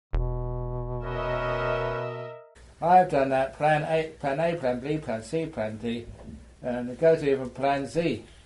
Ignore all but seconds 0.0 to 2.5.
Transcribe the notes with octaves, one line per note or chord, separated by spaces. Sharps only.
E1 B2
C#4 A#4 B4 D#5 E5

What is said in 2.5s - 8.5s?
I've done that. Plan A, plan A, plan B, plan C, plan D, and it goes to even plan Z,